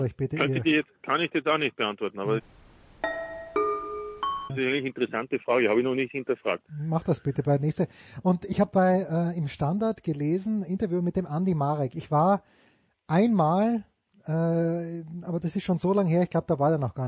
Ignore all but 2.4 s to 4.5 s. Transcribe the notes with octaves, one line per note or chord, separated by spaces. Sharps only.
E5
G#4
C#6